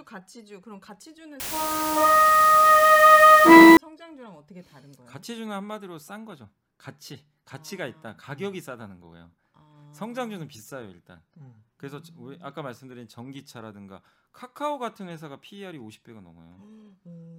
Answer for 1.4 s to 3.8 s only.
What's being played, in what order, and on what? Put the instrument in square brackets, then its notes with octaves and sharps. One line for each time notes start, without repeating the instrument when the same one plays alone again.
[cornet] D#4
D#5
[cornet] A#3 [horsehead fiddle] E4 B5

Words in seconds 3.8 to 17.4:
성장주랑 어떻게 다른 거예요? 가치주는 한마디로 싼 거죠. 가치, 가치가 아. 있다. 가격이 싸다는 거고요. 아. 성장주는 비싸요 일단. 음. 그래서 아까 말씀드린 전기차라든가 카카오 같은 회사가 PER이 50배가 넘어요. 음.